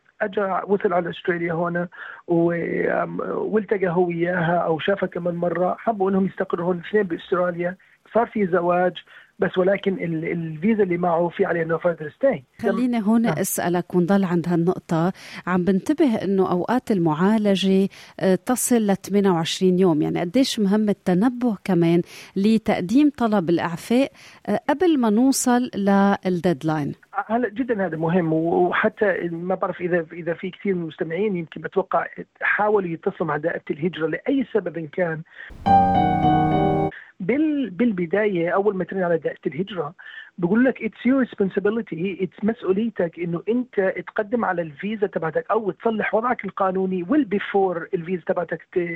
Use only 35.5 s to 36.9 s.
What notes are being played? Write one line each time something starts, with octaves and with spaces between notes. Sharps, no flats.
F#2 G5
D#3 F#5
D#3 F#5
G3 F#5